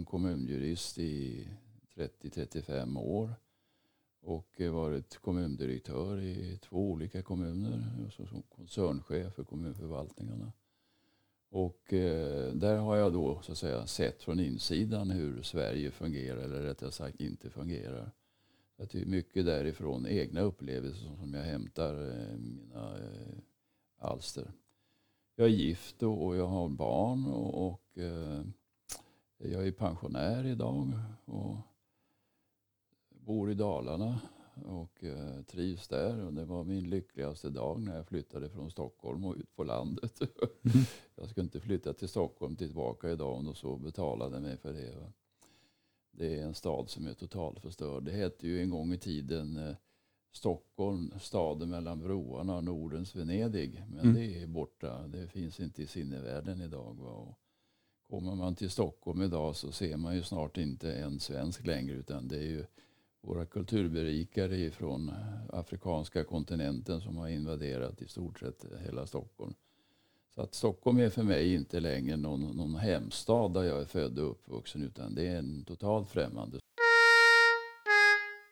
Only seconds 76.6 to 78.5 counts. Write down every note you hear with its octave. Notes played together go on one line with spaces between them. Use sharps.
A#4
G#4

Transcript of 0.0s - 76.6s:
kommunjurist i 30-35 år. Och eh, varit kommundirektör i två olika kommuner. alltså Som koncernchef för kommunförvaltningarna. Och eh, där har jag då så att säga sett från insidan hur Sverige fungerar, eller rättare sagt inte fungerar. Att det är mycket därifrån egna upplevelser som jag hämtar eh, mina eh, alster. Jag är gift och, och jag har barn och, och eh, jag är pensionär idag. Och bor i Dalarna och eh, trivs där. Och det var min lyckligaste dag när jag flyttade från Stockholm och ut på landet. jag skulle inte flytta till Stockholm tillbaka idag om de så betalade mig för det. Det är en stad som är totalt förstörd. Det hette ju en gång i tiden eh, Stockholm, staden mellan broarna, Nordens Venedig. Men Mm. det är borta. Det finns inte i sinnevärlden idag. Va? Och kommer man till Stockholm idag så ser man ju snart inte en svensk längre utan det är ju våra kulturberikare från afrikanska kontinenten som har invaderat i stort sett hela Stockholm. Så att Stockholm är för mig inte längre någon, någon hemstad där jag är född och uppvuxen utan det är en totalt främmande